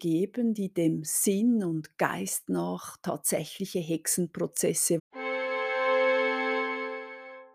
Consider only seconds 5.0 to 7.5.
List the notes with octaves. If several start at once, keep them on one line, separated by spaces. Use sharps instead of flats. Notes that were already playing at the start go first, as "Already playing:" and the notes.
C4 A4 C5 C6 G#6 C#7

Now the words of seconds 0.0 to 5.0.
geben, die dem Sinn und Geist nach tatsächliche Hexenprozesse